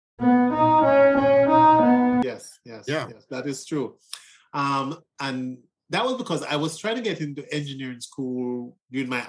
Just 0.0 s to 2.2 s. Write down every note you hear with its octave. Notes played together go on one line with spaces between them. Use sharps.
B3
D#4
C#4
C#4
D#4
B3